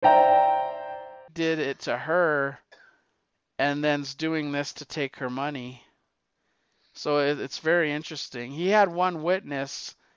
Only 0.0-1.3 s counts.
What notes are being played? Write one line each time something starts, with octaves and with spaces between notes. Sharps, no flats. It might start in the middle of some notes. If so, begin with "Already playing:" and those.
C5 D5 E5 G5 A#5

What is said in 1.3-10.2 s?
did it to her, and then's doing this to take her money. So it, it's very interesting. He had one witness